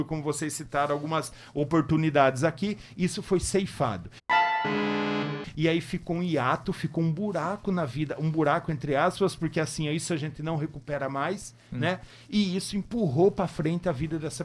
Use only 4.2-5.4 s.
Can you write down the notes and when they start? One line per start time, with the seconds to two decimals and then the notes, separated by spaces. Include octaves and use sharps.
4.30 F5 A5 B5
4.65 D3 G#3